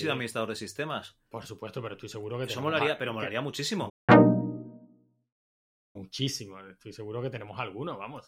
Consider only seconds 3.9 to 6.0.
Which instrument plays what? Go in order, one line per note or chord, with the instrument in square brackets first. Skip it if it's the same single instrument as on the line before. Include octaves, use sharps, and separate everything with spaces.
[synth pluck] B2 F#3 G3 A#3 D4 D#4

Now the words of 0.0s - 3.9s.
sido administrador de sistemas. Por supuesto, pero estoy seguro que Eso tenemos molaría, a- pero molaría muchísimo.